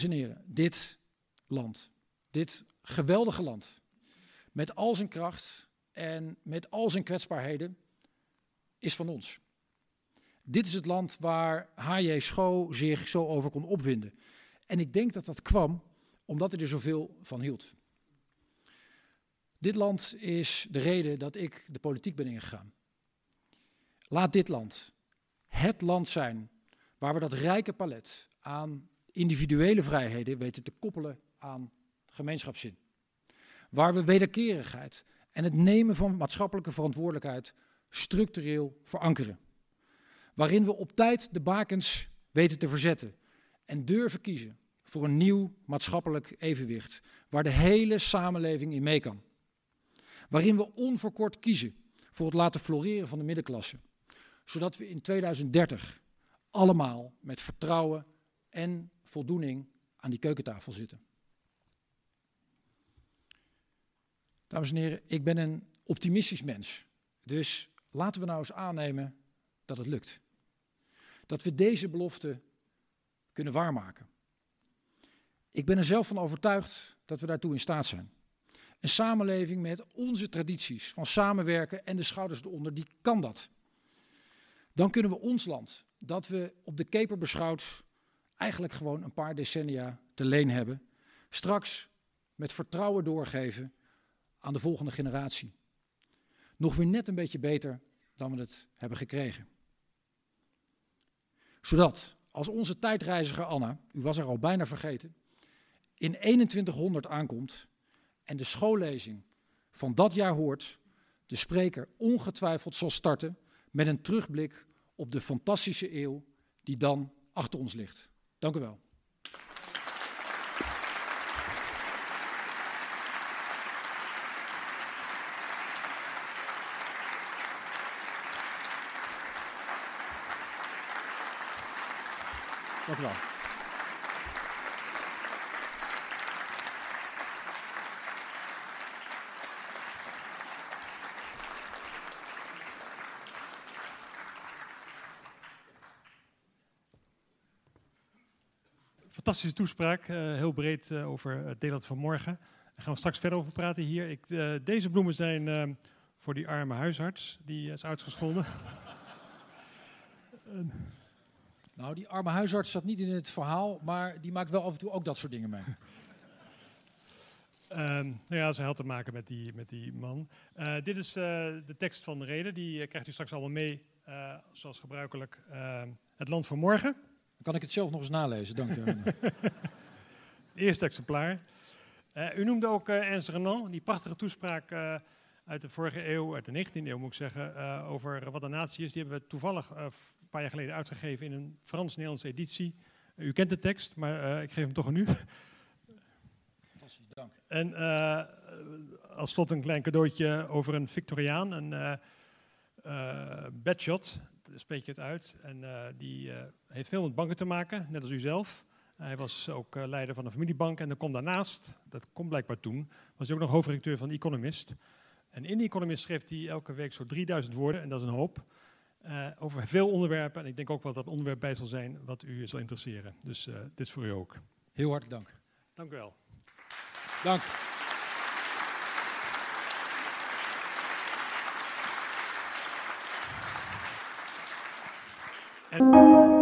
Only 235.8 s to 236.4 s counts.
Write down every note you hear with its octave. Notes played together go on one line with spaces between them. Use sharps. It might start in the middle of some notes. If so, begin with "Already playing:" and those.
Already playing: C4
D#4 G#5
D#4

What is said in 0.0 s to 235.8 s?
en heren, dit land, dit geweldige land, met al zijn kracht en met al zijn kwetsbaarheden, is van ons. Dit is het land waar H.J. Scho zich zo over kon opwinden. En ik denk dat dat kwam omdat hij er zoveel van hield. Dit land is de reden dat ik de politiek ben ingegaan. Laat dit land het land zijn waar we dat rijke palet aan individuele vrijheden weten te koppelen aan gemeenschapszin. Waar we wederkerigheid en het nemen van maatschappelijke verantwoordelijkheid structureel verankeren. Waarin we op tijd de bakens weten te verzetten en durven kiezen voor een nieuw maatschappelijk evenwicht waar de hele samenleving in mee kan. waarin we onverkort kiezen voor het laten floreren van de middenklasse, zodat we in 2030 allemaal met vertrouwen en voldoening aan die keukentafel zitten. Dames en heren, ik ben een optimistisch mens. Dus laten we nou eens aannemen dat het lukt. Dat we deze belofte kunnen waarmaken. Ik ben er zelf van overtuigd dat we daartoe in staat zijn. Een samenleving met onze tradities van samenwerken en de schouders eronder, die kan dat. Dan kunnen we ons land, dat we op de keper beschouwd eigenlijk gewoon een paar decennia te leen hebben, straks met vertrouwen doorgeven aan de volgende generatie. Nog weer net een beetje beter dan we het hebben gekregen. Zodat, als onze tijdreiziger Anna, u was er al bijna vergeten, in 2100 aankomt en de schoollezing van dat jaar hoort, de spreker ongetwijfeld zal starten met een terugblik op de fantastische eeuw die dan achter ons ligt. Dank u wel. Dank u wel. Fantastische toespraak, uh, heel breed uh, over het Nederland van morgen. Daar gaan we straks verder over praten hier. Ik, uh, deze bloemen zijn voor die arme huisarts, die is uitgescholden. Nou, die arme huisarts zat niet in het verhaal, maar die maakt wel af en toe ook dat soort dingen mee. Nou ja, ze had te maken met die, met die man. Uh, dit is uh, de tekst van de reden. Die krijgt u straks allemaal mee, zoals gebruikelijk. Het land van morgen. Kan ik het zelf nog eens nalezen, dank u. Eerste exemplaar. u noemde ook Ernst Renan, die prachtige toespraak uit de vorige eeuw, uit de 19e eeuw moet ik zeggen, over wat een natie is. Die hebben we toevallig paar jaar geleden uitgegeven in een Frans-Nederlandse editie. u kent de tekst, maar uh, ik geef hem toch aan u. Fantastisch, dank. En uh, als slot een klein cadeautje over een Victoriaan, een uh, Bedshot, spreek je het uit. En die heeft veel met banken te maken, net als u zelf. Hij was ook leider van een familiebank en er komt daarnaast, dat komt blijkbaar toen, was hij ook nog hoofdredacteur van The Economist. En in The Economist schreef hij elke week zo 3000 woorden, en dat is een hoop. Over veel onderwerpen. En ik denk ook wel dat onderwerp bij zal zijn wat u zal interesseren. Dus dit is voor u ook. Heel hartelijk dank. Dank u wel. Dank. En